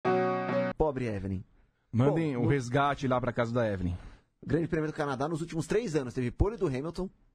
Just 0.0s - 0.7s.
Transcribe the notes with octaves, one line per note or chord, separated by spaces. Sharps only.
B2 F#3 C#4 F#4
B2 F#3 C#4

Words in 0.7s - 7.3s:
Pobre Evelyn. Mandem Bom, o resgate lá para casa da Evelyn. Grande Prêmio do Canadá nos últimos três anos teve pole do Hamilton